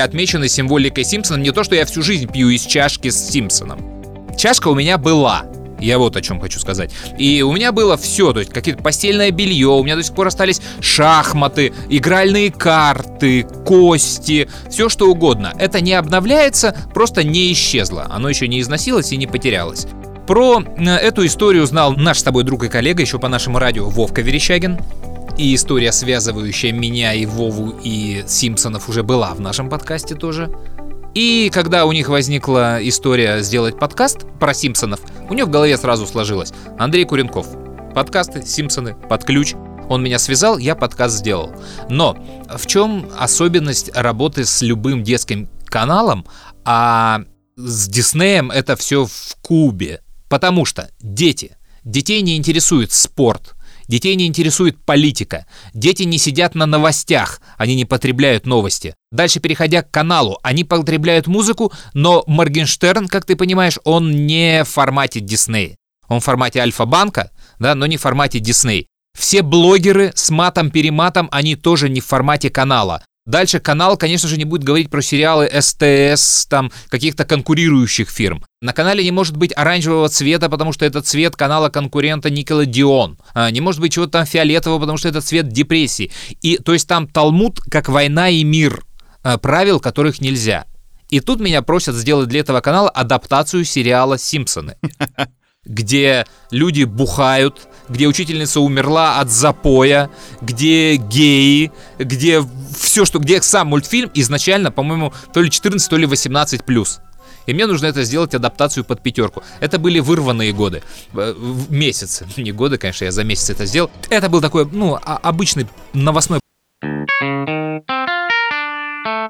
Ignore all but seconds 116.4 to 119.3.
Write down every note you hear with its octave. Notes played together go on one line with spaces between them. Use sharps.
D2
C#5
C#3
D#3
C4
F4
A#4
D4
A3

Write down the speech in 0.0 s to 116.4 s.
отмечены символикой Симпсона. Не то, что я всю жизнь пью из чашки с Симпсоном. Чашка у меня была. Я вот о чем хочу сказать. И у меня было все, то есть какие-то постельное белье, у меня до сих пор остались шахматы, игральные карты, кости, все что угодно. Это не обновляется, просто не исчезло. Оно еще не износилось и не потерялось. Про э, эту историю знал наш с тобой друг и коллега еще по нашему радио Вовка Верещагин. И история, связывающая меня и Вову и Симпсонов, уже была в нашем подкасте тоже. И когда у них возникла история сделать подкаст про Симпсонов, у него в голове сразу сложилось. Андрей Куренков. Подкасты, Симпсоны, под ключ. Он меня связал, я подкаст сделал. Но в чем особенность работы с любым детским каналом, а с Диснеем это все в кубе? Потому что дети. Детей не интересует спорт, Детей не интересует политика. Дети не сидят на новостях, они не потребляют новости. Дальше, переходя к каналу, они потребляют музыку, но Моргенштерн, как ты понимаешь, он не в формате Дисней. Он в формате Альфа-банка, да, но не в формате Дисней. Все блогеры с матом-перематом, они тоже не в формате канала. Дальше канал, конечно же, не будет говорить про сериалы СТС, там, каких-то конкурирующих фирм. На канале не может быть оранжевого цвета, потому что это цвет канала конкурента Nickelodeon. А, Не может быть чего-то там фиолетового, потому что это цвет депрессии. И, то есть там Талмуд как война и мир, а, правил которых нельзя. И тут меня просят сделать для этого канала адаптацию сериала «Симпсоны», где люди бухают, где учительница умерла от запоя, где геи, где все, что, где сам мультфильм изначально, по-моему, то ли 14, то ли 18 плюс. И мне нужно это сделать адаптацию под пятерку. Это были вырванные годы. Э, Месяцы. Не годы, конечно, я за месяц это сделал. Это был такой, ну, а- обычный новостной